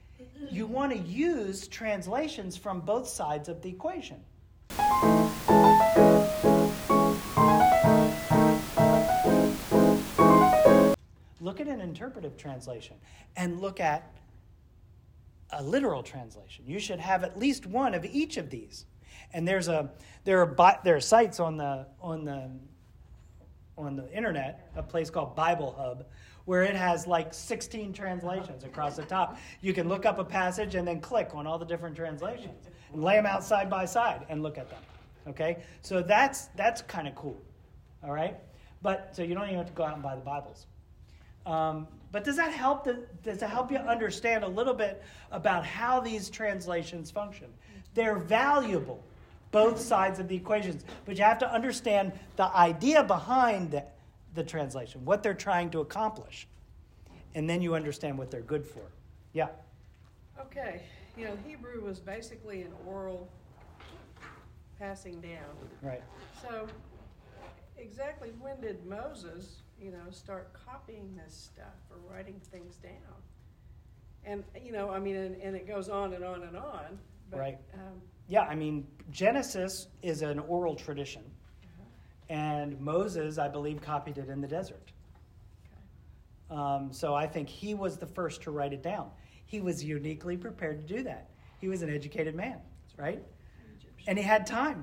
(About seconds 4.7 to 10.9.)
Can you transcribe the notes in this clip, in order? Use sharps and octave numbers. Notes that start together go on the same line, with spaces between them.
G#5
C6
E3 A3 D#4
E3 G#3 C#4 A5
A5
E5
E3 G#3 C#4 D#5
E3 G#3 C#4
E3 G#3 C#4 C#6
D#3 A3 D#4 C6
G#5
F#5
E5
D#3 A3 D#4
D#3 A3 D#4
D#3 A3 D#4 E5
E5
F#5
E3 G#3 C4 D#4
E3 G#3 C4 D#4
E3 G#3 C4 D#4 C#6
C6
F#5
D#5
E3 G#3 C4 D#4 C#5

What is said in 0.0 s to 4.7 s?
you want to use translations from both sides of the equation.